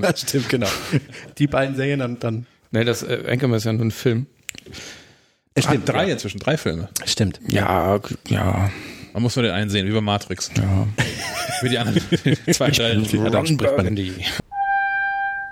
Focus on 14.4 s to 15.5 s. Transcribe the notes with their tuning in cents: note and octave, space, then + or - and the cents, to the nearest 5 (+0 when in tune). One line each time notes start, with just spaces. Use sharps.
G5 +15